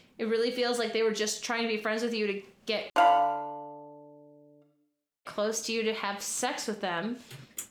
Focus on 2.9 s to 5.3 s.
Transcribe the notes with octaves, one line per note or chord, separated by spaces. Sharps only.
D3 F5 B5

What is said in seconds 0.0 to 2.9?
it really feels like they were just trying to be friends with you to get